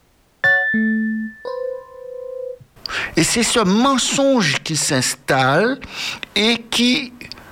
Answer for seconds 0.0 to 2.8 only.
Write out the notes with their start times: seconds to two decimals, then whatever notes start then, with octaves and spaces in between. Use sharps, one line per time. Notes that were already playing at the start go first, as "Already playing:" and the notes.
0.44 C#5 F#5 F#6 A6
0.74 A3
1.45 B4 C5